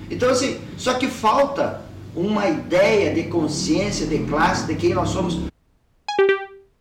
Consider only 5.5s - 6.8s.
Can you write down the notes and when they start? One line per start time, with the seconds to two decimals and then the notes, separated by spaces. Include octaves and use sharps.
6.08 G#5
6.19 G4
6.29 G4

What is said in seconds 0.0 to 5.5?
Então, assim, só que falta uma ideia de consciência, de classe, de quem nós somos.